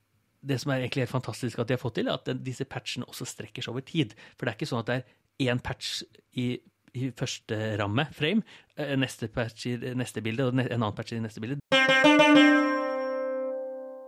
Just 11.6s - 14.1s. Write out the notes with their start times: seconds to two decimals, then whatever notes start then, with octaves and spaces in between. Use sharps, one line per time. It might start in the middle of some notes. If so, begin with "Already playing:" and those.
11.72 C4
11.88 C4
12.04 D4
12.19 D4
12.35 C4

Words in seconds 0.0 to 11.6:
det som er egentlig helt fantastisk at de har fått til, er at disse patchene også strekker seg over tid. For det er ikke sånn at det er én patch i, i første ramme, frame, eh, neste patch i neste bilde og en annen patch i neste bilde.